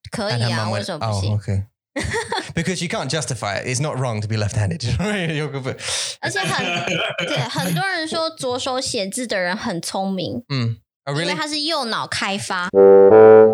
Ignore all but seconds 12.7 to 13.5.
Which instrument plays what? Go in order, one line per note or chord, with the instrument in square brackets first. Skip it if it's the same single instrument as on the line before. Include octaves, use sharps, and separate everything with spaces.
[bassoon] G2
A2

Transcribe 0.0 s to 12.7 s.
可 And 以 her 啊， mum 为 went, 什么不 "Oh, 行？okay." because you can't justify it. It's not wrong to be left-handed. You're good for- 而且很 对很多人说左手写字的人很聪明， Mm. Oh, 因 really? 为他是右脑开发。